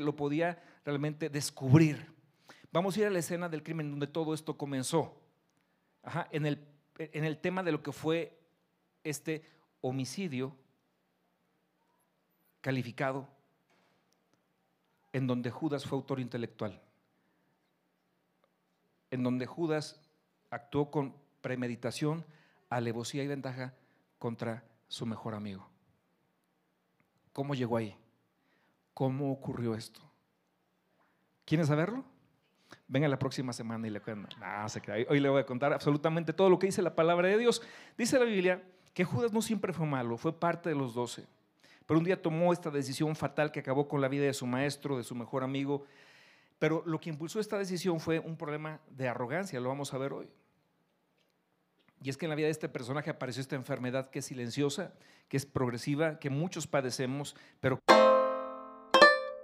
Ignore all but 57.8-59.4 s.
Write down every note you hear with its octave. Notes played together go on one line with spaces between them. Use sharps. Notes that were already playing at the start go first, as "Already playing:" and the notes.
A3 C4 D#4 C5
C5
D5